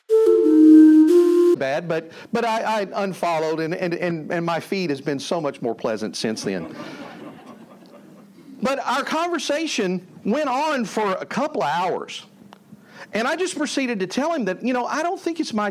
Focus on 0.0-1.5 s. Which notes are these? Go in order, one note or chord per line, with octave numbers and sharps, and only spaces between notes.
A4
F4
D#4
F4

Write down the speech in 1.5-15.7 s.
bad. But, but I, I unfollowed, and, and, and, and my feed has been so much more pleasant since then. But our conversation went on for a couple of hours. And I just proceeded to tell him that, you know, I don't think it's my